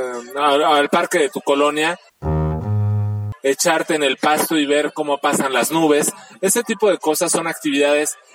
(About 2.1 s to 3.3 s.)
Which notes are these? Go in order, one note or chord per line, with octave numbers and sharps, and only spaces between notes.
D#2
G#2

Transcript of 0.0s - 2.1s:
al parque de tu colonia,